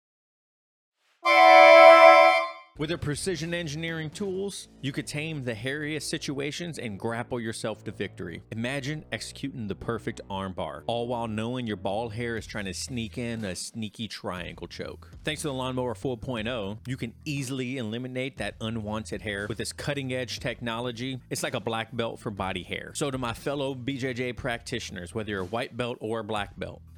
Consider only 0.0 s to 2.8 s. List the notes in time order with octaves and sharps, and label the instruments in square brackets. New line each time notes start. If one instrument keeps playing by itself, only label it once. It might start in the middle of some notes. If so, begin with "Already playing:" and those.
[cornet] E4 [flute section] D5 E5 F#5 [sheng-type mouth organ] C6 D6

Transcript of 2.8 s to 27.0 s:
With their precision engineering tools, you could tame the hairiest situations and grapple yourself to victory. Imagine executing the perfect armbar, all while knowing your ball hair is trying to sneak in a sneaky triangle choke. Thanks to the Lawnmower 4.0, you can easily eliminate that unwanted hair with this cutting edge technology. It's like a black belt for body hair. So, to my fellow BJJ practitioners, whether you're a white belt or a black belt,